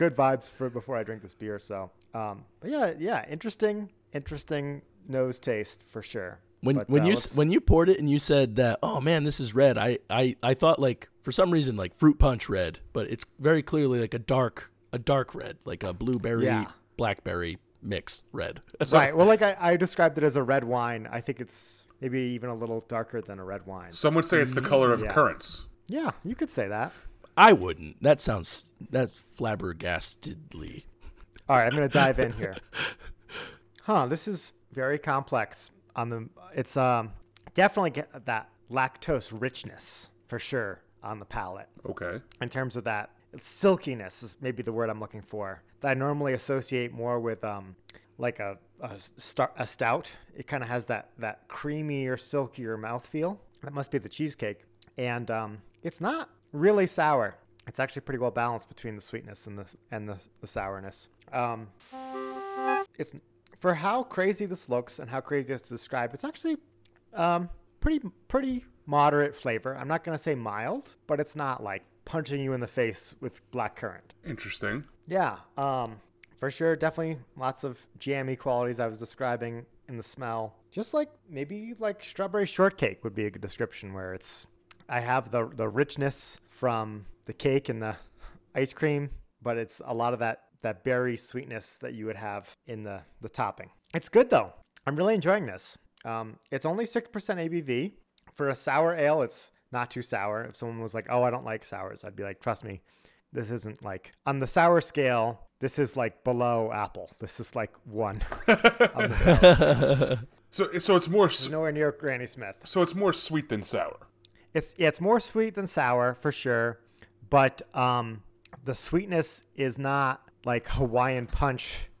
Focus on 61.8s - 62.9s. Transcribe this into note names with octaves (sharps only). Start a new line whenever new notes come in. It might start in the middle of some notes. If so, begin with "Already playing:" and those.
C4
G4
G4
C4
G#5